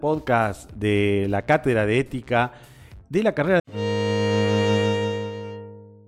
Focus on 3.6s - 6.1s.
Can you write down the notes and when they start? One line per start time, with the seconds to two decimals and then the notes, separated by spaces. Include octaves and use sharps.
3.71 G#2 A#4